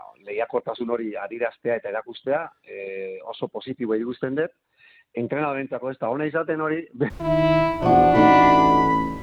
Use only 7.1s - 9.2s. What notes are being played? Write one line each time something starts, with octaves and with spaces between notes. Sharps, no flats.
D#3 E4
E2 F3 D4 F#4
A1 A3 D#4 F#4 B5